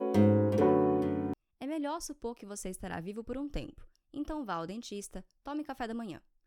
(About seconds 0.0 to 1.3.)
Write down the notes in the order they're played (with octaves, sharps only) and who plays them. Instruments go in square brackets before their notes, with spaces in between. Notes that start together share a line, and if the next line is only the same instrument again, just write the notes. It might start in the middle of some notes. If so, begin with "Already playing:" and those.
Already playing: [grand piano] A3 C#4 F#4 B4
[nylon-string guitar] G#2
G#2
[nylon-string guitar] F#2 [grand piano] D3 A3 C#4 F#4 B4
[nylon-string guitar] F#2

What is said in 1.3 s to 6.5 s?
É melhor supor que você estará vivo por um tempo. Então vá ao dentista, tome café da manhã.